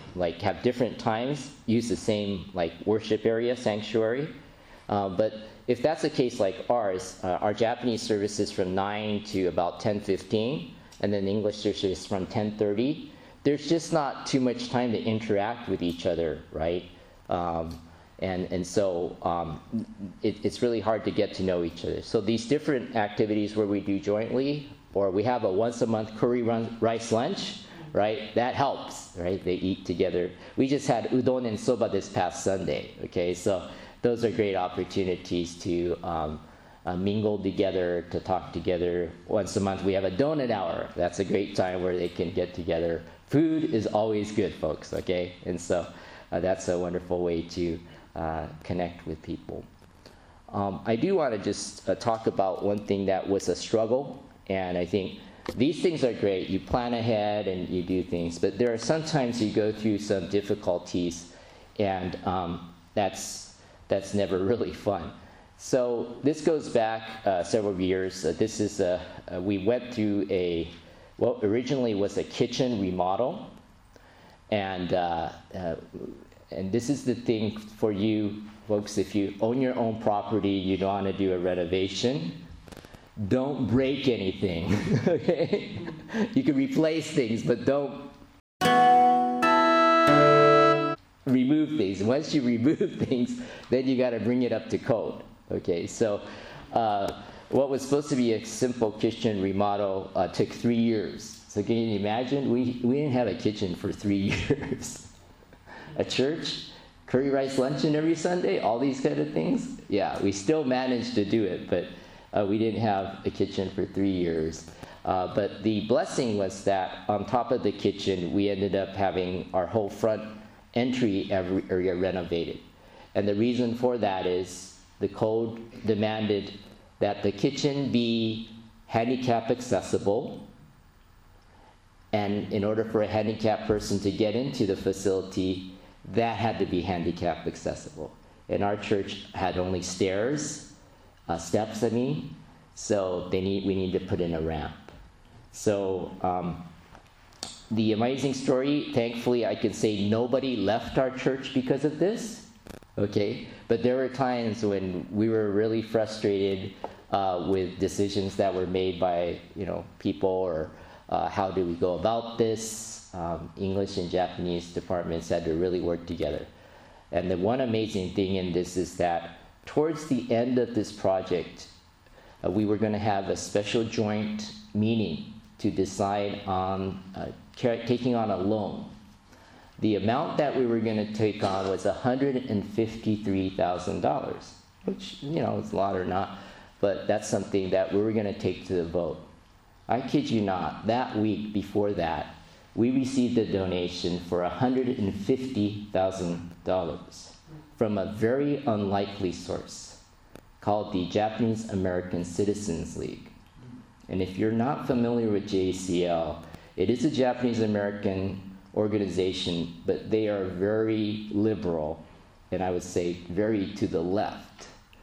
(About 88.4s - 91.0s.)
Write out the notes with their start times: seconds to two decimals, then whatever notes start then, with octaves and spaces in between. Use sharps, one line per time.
88.61 B3 E4 F#4
89.42 E4 A5
90.07 D3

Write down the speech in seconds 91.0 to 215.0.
remove things. Once you remove things, then you got to bring it up to code. Okay, so. Uh, what was supposed to be a simple kitchen remodel uh, took three years. So can you imagine? We, we didn't have a kitchen for three years. a church, curry rice luncheon every Sunday, all these kind of things. Yeah, we still managed to do it, but uh, we didn't have a kitchen for three years. Uh, but the blessing was that on top of the kitchen, we ended up having our whole front entry area renovated. And the reason for that is the code demanded that the kitchen be handicap accessible. And in order for a handicapped person to get into the facility, that had to be handicap accessible. And our church had only stairs, uh, steps, I mean, so they need, we need to put in a ramp. So um, the amazing story, thankfully, I can say nobody left our church because of this. Okay, but there were times when we were really frustrated uh, with decisions that were made by you know people or uh, how do we go about this. Um, English and Japanese departments had to really work together. And the one amazing thing in this is that towards the end of this project, uh, we were going to have a special joint meeting to decide on uh, taking on a loan the amount that we were going to take on was $153,000. which, you know, is a lot or not, but that's something that we were going to take to the vote. I kid you not, that week before that, we received a donation for $150,000 from a very unlikely source called the Japanese American Citizens League. And if you're not familiar with JACL, it is a Japanese American organization, but they are very liberal, and I would say very to the left,